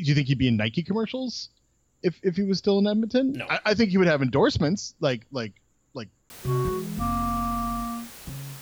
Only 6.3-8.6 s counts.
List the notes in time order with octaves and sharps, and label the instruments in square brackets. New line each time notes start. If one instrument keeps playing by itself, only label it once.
[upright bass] C3 [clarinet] F#4
[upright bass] E3 G#3
[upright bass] F1 [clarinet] A#3
[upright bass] C#3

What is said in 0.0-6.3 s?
Do you think he'd be in Nike commercials if if he was still in Edmonton? No. I, I think he would have endorsements like like like